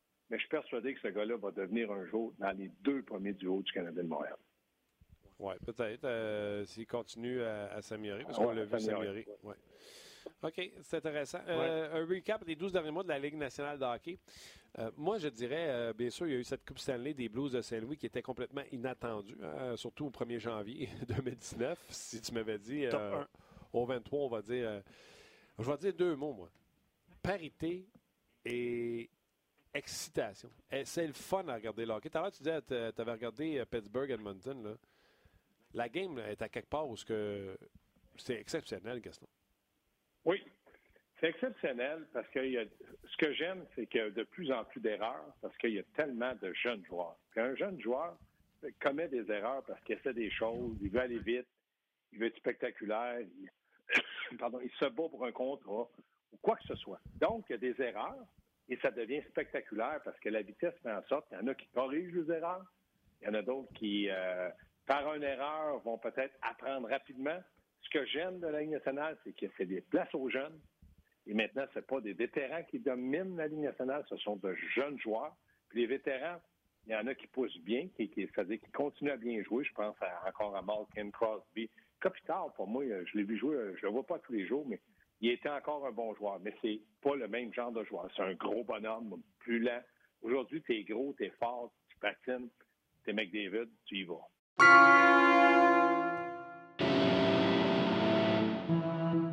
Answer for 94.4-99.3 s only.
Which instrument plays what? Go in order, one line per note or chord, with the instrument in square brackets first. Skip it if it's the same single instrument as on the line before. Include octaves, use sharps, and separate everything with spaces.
[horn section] E3 C#4 F4 [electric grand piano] C#6 F6 B6
[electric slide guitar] F#3 A3 C#4 E4 F4 G4
[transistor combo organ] E3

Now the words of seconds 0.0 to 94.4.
Mais je suis persuadé que ce gars-là va devenir un jour dans les deux premiers duos du Canada de Montréal. Oui, peut-être, euh, s'il continue à, s'améliorer, parce qu'on l'a vu s'améliorer. Ouais. OK, c'est intéressant. Euh, un recap des 12 derniers mois de la Ligue nationale de hockey. Euh, moi, je dirais, euh, bien sûr, il y a eu cette Coupe Stanley des Blues de Saint-Louis qui était complètement inattendue, hein, surtout au 1er janvier 2019. Si tu m'avais dit au 23, on va dire. je vais dire deux mots, moi. Parité et excitation. C'est le fun à regarder le hockey. Tout à l'heure, tu disais, tu avais regardé Pittsburgh-Edmonton. La game est à quelque part où c'est exceptionnel, Gaston. Oui, c'est exceptionnel parce que ce que j'aime, c'est qu'il y a de plus en plus d'erreurs parce qu'il y a tellement de jeunes joueurs. un jeune joueur commet des erreurs parce qu'il essaie des choses, il veut aller vite, il veut être spectaculaire, il se bat pour un contrat ou quoi que ce soit. Donc, il y a des erreurs et ça devient spectaculaire parce que la vitesse fait en sorte qu'il y en a qui corrigent les erreurs, il y en a d'autres qui, euh, par une erreur, vont peut-être apprendre rapidement ce que j'aime de la Ligue nationale, c'est que c'est des places aux jeunes. Et maintenant, ce pas des vétérans qui dominent la Ligue nationale, ce sont de jeunes joueurs. Puis les vétérans, il y en a qui poussent bien, qui, qui c'est-à-dire qui continuent à bien jouer. Je pense encore à Malkin Crosby. Kopitar, pour moi, je l'ai vu jouer, je le vois pas tous les jours, mais il était encore un bon joueur. Mais c'est pas le même genre de joueur. C'est un gros bonhomme, plus lent. Aujourd'hui, tu es gros, tu es fort, tu patines, tu es McDavid, tu y vas.